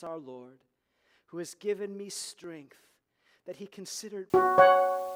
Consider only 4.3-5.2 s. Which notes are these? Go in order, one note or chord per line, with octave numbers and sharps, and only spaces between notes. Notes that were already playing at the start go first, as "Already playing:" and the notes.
F#4
C#5 F#5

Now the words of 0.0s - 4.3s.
our Lord, who has given me strength, that he considered